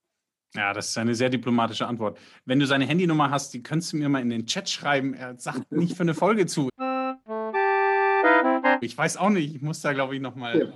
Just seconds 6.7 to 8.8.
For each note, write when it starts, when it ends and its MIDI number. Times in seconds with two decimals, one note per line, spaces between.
6.80 7.10 60
6.80 7.10 88
7.28 7.49 57
7.54 8.21 67
7.54 8.21 81
7.54 8.21 86
8.23 8.40 63
8.23 8.40 64
8.23 8.40 71
8.23 8.40 75
8.23 8.40 77
8.43 8.56 60
8.43 8.56 64
8.64 8.73 60
8.64 8.73 62
8.64 8.73 72
8.64 8.73 80
8.64 8.73 82
8.64 8.73 84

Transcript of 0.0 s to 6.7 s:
Ja, das ist eine sehr diplomatische Antwort. Wenn du seine Handynummer hast, die könntest du mir mal in den Chat schreiben. Er sagt nicht für eine Folge zu.